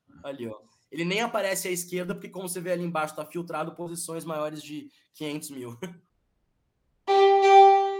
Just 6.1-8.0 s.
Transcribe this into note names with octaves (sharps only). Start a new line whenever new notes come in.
G4
G4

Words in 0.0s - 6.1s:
ali, ó. Ele nem aparece à esquerda, porque como você vê ali embaixo, está filtrado posições maiores de 500 mil.